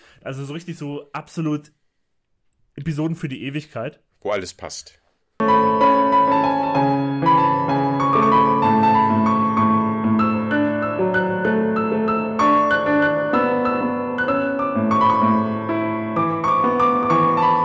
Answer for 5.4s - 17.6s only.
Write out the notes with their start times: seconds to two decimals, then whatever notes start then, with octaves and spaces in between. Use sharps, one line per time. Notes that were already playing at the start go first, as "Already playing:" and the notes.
Already playing: A3 C#4 C#6
5.48 B5
5.81 C#4 B5
6.12 B5
6.27 C#4 A5
6.44 G#5
6.63 A5
6.75 C#3 G#5
7.22 E3 B5
7.37 A5
7.68 C#3 G#5
8.00 C#6
8.13 A3 D6
8.22 C#6
8.32 B5
8.62 A2 A5
8.83 A5
8.94 B5
9.10 A2
9.26 C#6
9.57 A2 C#6
10.04 A2
10.19 E6
10.51 D4 F#6
10.82 E6
10.99 F#3
11.14 F#6
11.45 A3 F#6
11.76 E6
11.92 A3
12.08 E6
12.39 D4 C#6
12.71 F#6
12.86 D4
13.02 F#6
13.33 B3 E6
13.65 E6
13.81 B3
14.18 F#6
14.28 C#4 E6
14.59 D6
14.75 A2
14.91 C#6
15.01 B5
15.10 C#6
15.22 A2
15.69 E4
16.16 E3 D6
16.44 C#6
16.48 D6
16.64 B3
16.80 D6
17.03 D6
17.10 E3 C#6
17.37 A5
17.42 B5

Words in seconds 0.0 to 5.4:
Also so richtig so absolut Episoden für die Ewigkeit. Wo alles passt.